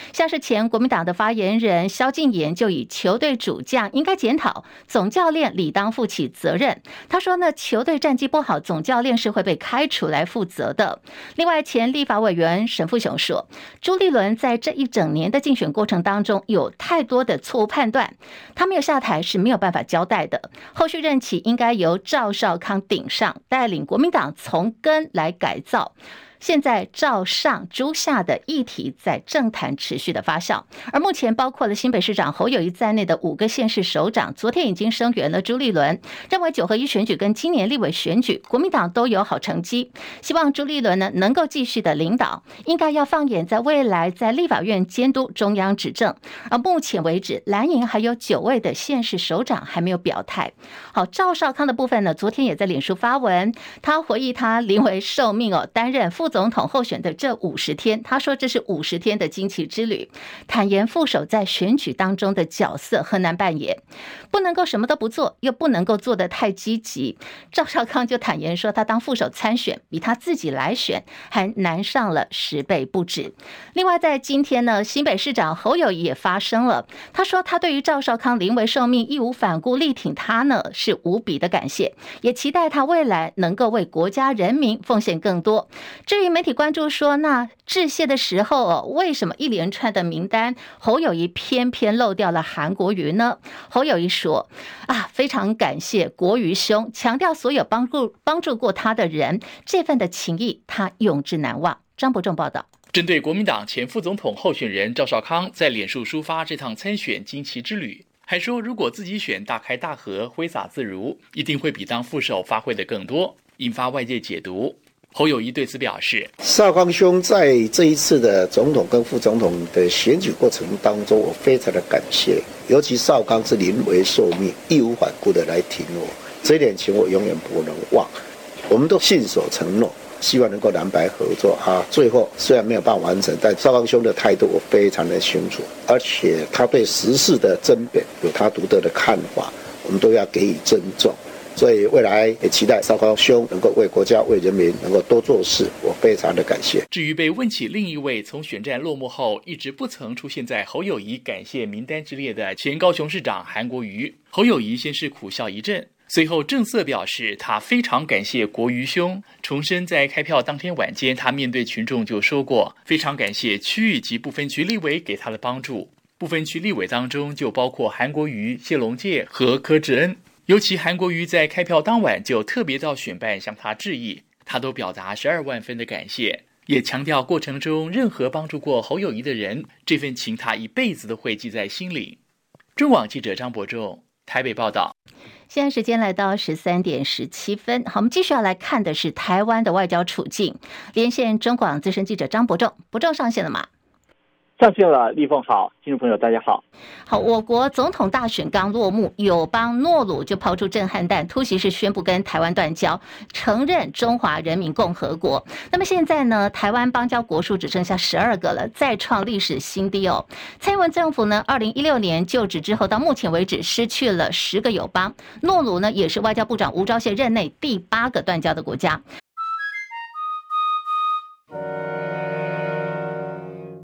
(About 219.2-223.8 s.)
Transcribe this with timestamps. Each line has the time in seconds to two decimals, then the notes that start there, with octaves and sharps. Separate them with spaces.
219.37 E6
219.58 G#6
219.73 C7
219.91 A#5
220.14 D#6
220.50 D#6
220.86 D#6
221.53 F#2 D#3 F3 A#4 D5 F#5